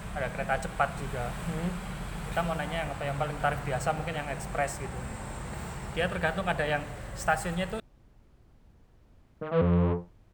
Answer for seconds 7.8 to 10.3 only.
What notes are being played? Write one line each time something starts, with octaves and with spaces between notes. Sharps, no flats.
D#3
E3
F2